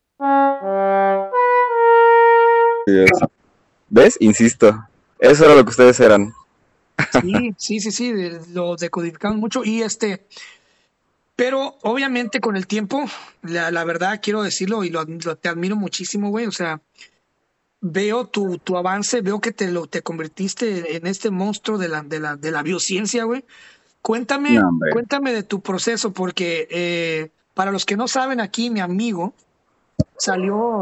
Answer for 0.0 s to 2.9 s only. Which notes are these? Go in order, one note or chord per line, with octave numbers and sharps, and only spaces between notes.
C#4
G3
B4
A#4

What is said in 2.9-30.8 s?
Dios. ¿Ves? Insisto, eso era lo que ustedes eran. Sí, sí, sí, sí, lo decodificaron mucho y este, pero obviamente con el tiempo, la, verdad quiero decirlo y lo, te admiro muchísimo, güey, o sea, veo tu, tu avance, veo que te lo te convertiste en este monstruo de la, de la, de la biociencia, güey. Cuéntame, cuéntame de tu proceso, porque eh, para los que no saben aquí, mi amigo salió,